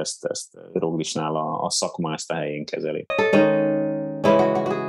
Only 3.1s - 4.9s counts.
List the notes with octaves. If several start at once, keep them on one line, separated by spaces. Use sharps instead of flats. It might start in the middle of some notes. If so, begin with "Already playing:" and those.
Already playing: C#5 D#5
A4
D#3 G#3 C#4
C#3 E3 G#3 C#4 E4
F#4
F#4
F#4 G#4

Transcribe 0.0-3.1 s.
ezt, ezt Roglisnál a, a szakma ezt a helyén kezeli.